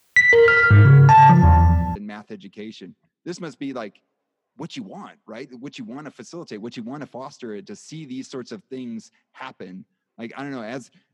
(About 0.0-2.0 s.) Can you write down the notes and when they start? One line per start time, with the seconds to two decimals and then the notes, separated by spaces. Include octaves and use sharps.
0.16 B6
0.33 A#4
0.48 F6
0.71 G#2
0.85 C#3
1.09 A5
1.29 F3
1.43 E2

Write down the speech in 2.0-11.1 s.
in math education. This must be like what you want, right? What you want to facilitate, what you want to foster to see these sorts of things happen. Like, I don't know, as